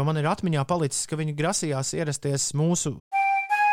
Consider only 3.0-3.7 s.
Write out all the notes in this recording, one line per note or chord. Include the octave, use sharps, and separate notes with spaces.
G5
G#5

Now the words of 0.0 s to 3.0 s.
man ir atmiņā palicis, ka viņi grasījās ierasties mūsu